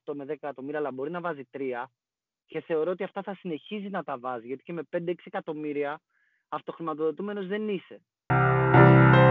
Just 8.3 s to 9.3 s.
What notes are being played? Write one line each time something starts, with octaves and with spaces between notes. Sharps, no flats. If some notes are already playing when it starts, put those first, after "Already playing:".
Already playing: C2 C3 E3
C2 C3 E3 G3
C5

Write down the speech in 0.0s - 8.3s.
8 με 10 εκατομμύρια, αλλά μπορεί να βάζει 3, και θεωρώ ότι αυτά θα συνεχίζει να τα βάζει, γιατί και με 5-6 εκατομμύρια αυτοχρηματοδοτούμενος δεν είσαι.